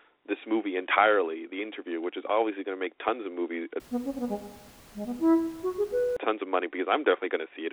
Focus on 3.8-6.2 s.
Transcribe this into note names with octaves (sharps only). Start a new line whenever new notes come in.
B3
C#4
C#4
B3
G#3
G#3
B3
E4
F#4
G#4
B4